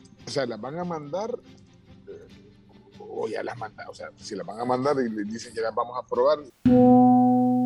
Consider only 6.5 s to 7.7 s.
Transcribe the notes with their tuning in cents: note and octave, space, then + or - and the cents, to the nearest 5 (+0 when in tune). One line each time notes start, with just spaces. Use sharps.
B3 +20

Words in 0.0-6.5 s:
O sea, las van a mandar eh, o ya las mandan. O sea, si las van a mandar y le dicen que las vamos a aprobar